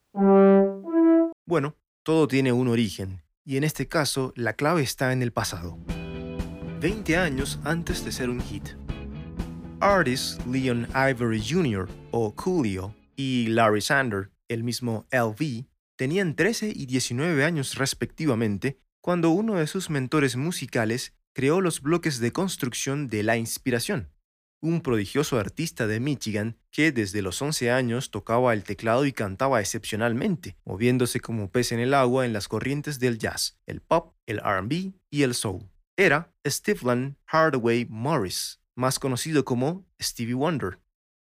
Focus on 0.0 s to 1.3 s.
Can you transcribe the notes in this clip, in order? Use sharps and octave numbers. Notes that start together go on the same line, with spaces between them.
G3
E4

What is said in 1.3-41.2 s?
Bueno, todo tiene un origen, y en este caso la clave está en el pasado. 20 años antes de ser un hit, artists Leon Ivory Jr. o Coolio y Larry Sander, el mismo LV, tenían 13 y 19 años respectivamente cuando uno de sus mentores musicales creó los bloques de construcción de la inspiración, un prodigioso artista de Michigan que desde los 11 años tocaba el teclado y cantaba excepcionalmente, moviéndose como pez en el agua en las corrientes del jazz, el pop, el RB y el soul. Era Stephen Hardaway Morris, más conocido como Stevie Wonder.